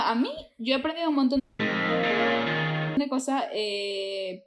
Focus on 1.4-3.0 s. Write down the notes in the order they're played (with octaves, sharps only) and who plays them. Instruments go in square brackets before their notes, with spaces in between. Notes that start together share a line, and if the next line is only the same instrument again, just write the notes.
[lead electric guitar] F2 [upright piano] D#3 G#3
[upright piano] A#3 D#4
[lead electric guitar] A#2
[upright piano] G#4
C#4 F4
[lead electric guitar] D#3